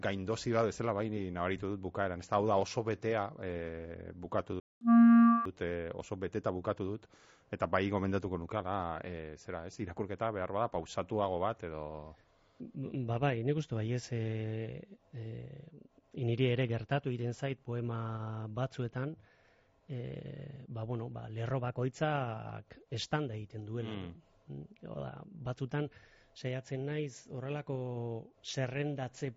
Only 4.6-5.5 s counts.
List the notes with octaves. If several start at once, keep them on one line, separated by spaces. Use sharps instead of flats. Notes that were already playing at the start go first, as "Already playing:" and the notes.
A#3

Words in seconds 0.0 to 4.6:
gaindosi bat bezala bai nabaritu dut bukaeran. Ez da, hau da oso betea e, bukatu